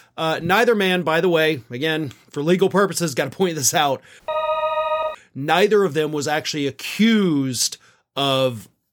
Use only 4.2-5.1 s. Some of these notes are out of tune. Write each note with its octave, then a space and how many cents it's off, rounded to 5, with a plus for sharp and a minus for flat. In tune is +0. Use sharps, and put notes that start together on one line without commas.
D#5 +0 A#5 +25